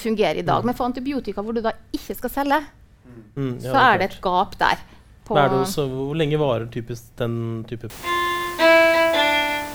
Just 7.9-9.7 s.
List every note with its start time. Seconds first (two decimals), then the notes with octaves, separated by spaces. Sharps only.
8.04 F4
8.59 E4
9.13 D4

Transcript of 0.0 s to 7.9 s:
fungerer i dag. Men for antibiotika hvor du da ikke skal selge, mm, ja, så er det et gap der. Også, hvor lenge varer typisk den type